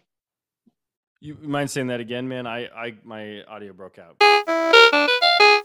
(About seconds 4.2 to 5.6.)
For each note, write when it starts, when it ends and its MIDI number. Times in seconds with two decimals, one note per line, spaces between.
4.21 4.37 68
4.48 4.71 64
4.73 4.86 70
4.92 5.03 62
5.08 5.16 71
5.22 5.35 77
5.39 5.55 68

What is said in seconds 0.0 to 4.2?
You mind saying that again, man? I, I, my audio broke out.